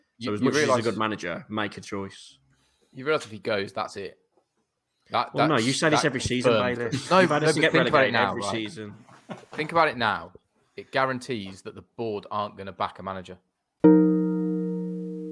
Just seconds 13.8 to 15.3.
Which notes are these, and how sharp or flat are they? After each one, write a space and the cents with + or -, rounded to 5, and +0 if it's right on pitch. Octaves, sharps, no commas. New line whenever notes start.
F3 +40 D#4 +0 A#4 +0